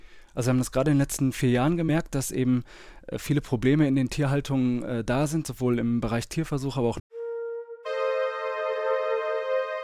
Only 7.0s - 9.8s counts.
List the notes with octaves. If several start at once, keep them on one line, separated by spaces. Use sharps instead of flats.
A#4
A4 C5 D#5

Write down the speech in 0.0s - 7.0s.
Also wir haben das gerade in den letzten vier Jahren gemerkt, dass eben äh, viele Probleme in den Tierhaltungen äh, da sind, sowohl im Bereich Tierversuch, aber auch